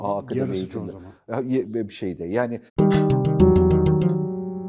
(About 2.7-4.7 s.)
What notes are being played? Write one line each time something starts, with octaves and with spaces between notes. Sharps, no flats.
D#3 G3
D#3
C3
D#3
E2 F#3
E2
D#3
D#3
F3